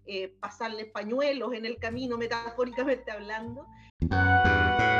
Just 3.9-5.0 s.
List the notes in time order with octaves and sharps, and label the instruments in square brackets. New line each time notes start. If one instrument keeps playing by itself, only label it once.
[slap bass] E2
[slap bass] F#2 [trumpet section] F#4 B4 F#5
[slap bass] E2 G2
A2